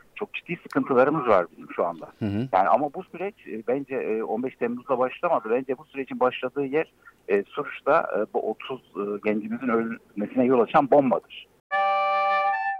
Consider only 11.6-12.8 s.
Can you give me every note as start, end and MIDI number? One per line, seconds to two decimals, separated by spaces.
11.72 12.47 74
11.72 12.76 79
12.53 12.68 81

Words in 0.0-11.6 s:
çok ciddi sıkıntılarımız var bizim şu anda. Hı hı. Yani ama bu süreç e, bence e, 15 Temmuz'da başlamadı. Bence bu sürecin başladığı yer e, Suruç'ta e, bu 30 e, gencimizin ölmesine yol açan bombadır.